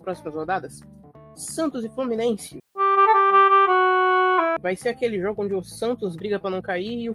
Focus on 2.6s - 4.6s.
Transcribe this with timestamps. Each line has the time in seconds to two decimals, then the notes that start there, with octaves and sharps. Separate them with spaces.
2.78 G4
2.96 G4
3.07 A4
3.14 G4
3.32 G4
3.49 G4
3.67 F#4
4.39 E4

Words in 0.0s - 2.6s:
próximas rodadas, Santos e Fluminense